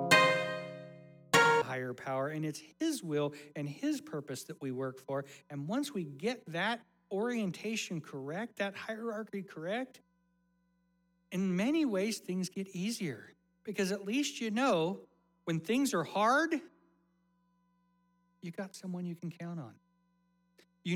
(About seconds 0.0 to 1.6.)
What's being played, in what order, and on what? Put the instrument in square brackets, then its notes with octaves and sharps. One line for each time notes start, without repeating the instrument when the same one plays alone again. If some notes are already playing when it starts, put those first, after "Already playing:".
Already playing: [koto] C#3 F3
C5 D#5
A#4 C#5